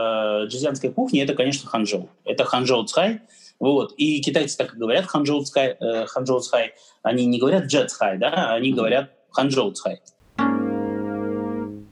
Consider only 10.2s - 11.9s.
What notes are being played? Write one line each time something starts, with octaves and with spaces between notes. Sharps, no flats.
G#2 A#3 C#4 D4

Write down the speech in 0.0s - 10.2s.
чжэцзянской кухни– это, конечно, ханчжоу. Это 杭州菜. Вот. И китайцы так и говорят 杭州菜. Э, 杭州菜. Они не говорят 浙菜, да? они говорят 杭州菜.